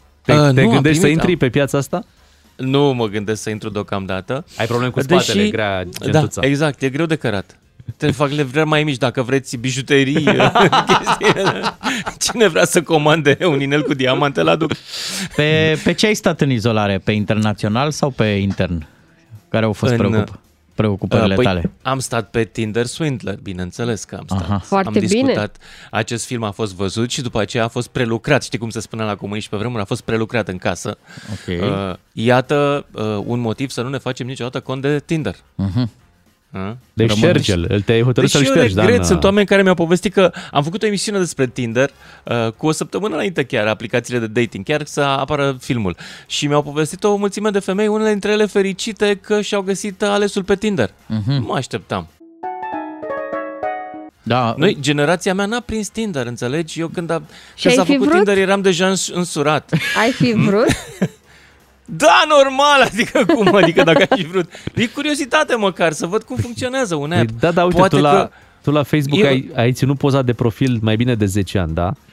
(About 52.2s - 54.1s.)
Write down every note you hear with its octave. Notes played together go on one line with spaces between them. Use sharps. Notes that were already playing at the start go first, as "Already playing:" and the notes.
Already playing: E4
F#4 F#5 A5
A5
D#4 E5 G#5
A4 D#5
C#5
D#5
D#4 C#5 E5
G#4 D#5 F#5
D#4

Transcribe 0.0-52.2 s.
Te, Uh, te nu, am gândești să primit, intri am- pe piața asta? Nu mă gândesc să intru deocamdată. Ai probleme cu spatele, grea gentuța. Da, exact, e greu de cărat. Te fac livrări mai mici dacă vreți bijuterii. chestii. Cine vrea să comande un inel cu diamante, la aduc. Pe, pe ce ai stat în izolare? Pe internațional sau pe intern? Care au fost În, preocup- preocupările Uh, tale? Am stat pe Tinder Swindler, bineînțeles că am stat. Aha. Foarte am bine. discutat. Acest film a fost văzut și după aceea a fost prelucrat. Știi cum se spunea la comuniști pe vremuri? A fost prelucrat în casă. Ok. Uh, iată uh, un motiv să nu ne facem niciodată cont de Tinder. Mhm. Uh? Deci Rămâne șterge-l, îl te-ai hotărât Deci să-l eu ștergi, da, regret, în- sunt oameni care mi-au povestit că am făcut o emisiune despre Tinder uh, cu o săptămână înainte chiar, aplicațiile de dating, chiar să apară filmul. Și mi-au povestit o mulțime de femei, unele dintre ele fericite că și-au găsit alesul pe Tinder. Mhm. Nu mă așteptam.